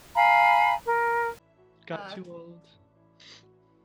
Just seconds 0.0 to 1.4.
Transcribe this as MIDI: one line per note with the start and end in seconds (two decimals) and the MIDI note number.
0.15 0.74 77
0.15 0.74 80
0.15 0.74 82
0.15 0.74 83
0.86 1.28 70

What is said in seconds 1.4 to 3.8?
Got Uh, too old.